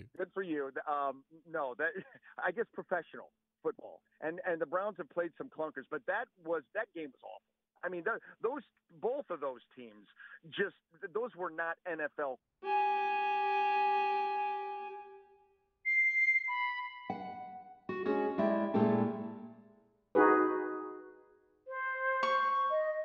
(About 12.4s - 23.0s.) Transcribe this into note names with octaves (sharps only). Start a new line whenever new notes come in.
G4 G#5
C7
B5
F#5
F#4
G#3 C#4 F#4 G#4
G#3 E4 G4 D5 E5
A#2 G#3 A3 E4 G4 A4
D#4 F#4 G#4 B4
C5
C#6
D#5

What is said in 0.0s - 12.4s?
you. Good for you. Um, no, that I guess professional football. And and the Browns have played some clunkers, but that was that game was awful. I mean, those both of those teams just those were not NFL